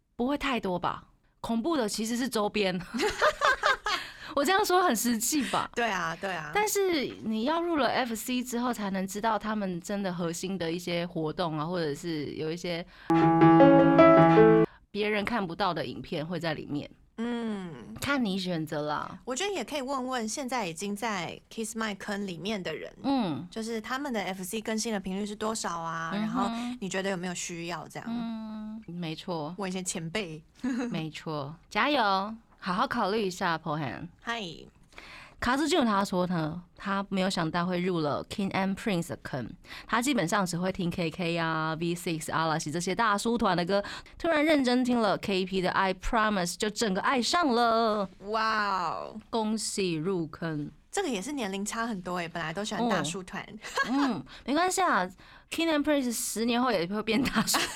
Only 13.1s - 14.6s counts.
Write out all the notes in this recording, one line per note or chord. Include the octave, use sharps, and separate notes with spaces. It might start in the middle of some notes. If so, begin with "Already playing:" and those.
Already playing: E3
E3
E3
C#4
C#4
E4
E3
A3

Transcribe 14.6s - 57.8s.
别人看不到的影片会在里面，嗯，看你选择啦。我觉得也可以问问现在已经在 Kiss My 坑里面的人，嗯就是他们的 FC 更新的频率是多少啊？嗯然后你觉得有没有需要这样？嗯，没错，问一些前辈。没错，加油，好好考虑一下 p o h a n 嗨，卡斯俊他说呢，他没有想到会入了 King and Prince 的坑，他基本上只会听 KK 啊、V6、阿拉西这些大叔团的歌，突然认真听了 KP 的 I Promise，就整个爱上了，哇哦，恭喜入坑。这个也是年龄差很多哎，本来都喜欢大叔团，嗯，没关系啊，King and Prince 十年后也会变大叔，